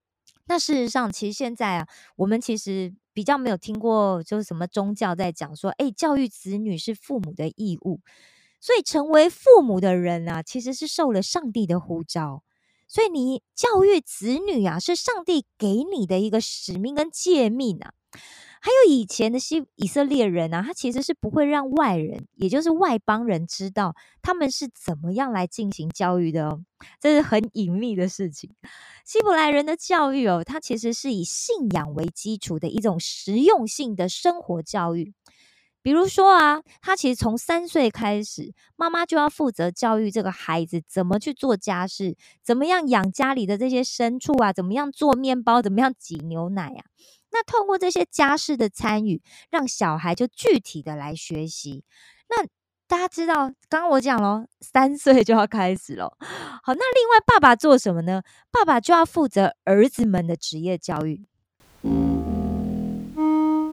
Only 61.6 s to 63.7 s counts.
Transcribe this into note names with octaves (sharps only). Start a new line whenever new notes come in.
A1 D#2
E1
D#4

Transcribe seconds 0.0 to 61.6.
那事实上，其实现在啊，我们其实比较没有听过，就是什么宗教在讲说，哎，教育子女是父母的义务。所以，成为父母的人啊，其实是受了上帝的呼召。所以，你教育子女啊，是上帝给你的一个使命跟诫命啊。还有以前的西以色列人啊，他其实是不会让外人，也就是外邦人知道他们是怎么样来进行教育的哦，这是很隐秘的事情。希伯来人的教育哦，它其实是以信仰为基础的一种实用性的生活教育。比如说啊，他其实从三岁开始，妈妈就要负责教育这个孩子怎么去做家事，怎么样养家里的这些牲畜啊，怎么样做面包，怎么样挤牛奶呀。那透过这些家事的参与，让小孩就具体的来学习。那大家知道，刚刚我讲了，三岁就要开始了。好，那另外爸爸做什么呢？爸爸就要负责儿子们的职业教育。